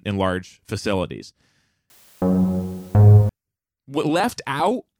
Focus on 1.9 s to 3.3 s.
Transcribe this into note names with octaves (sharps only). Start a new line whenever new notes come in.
F#2
G#2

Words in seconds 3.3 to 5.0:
What left out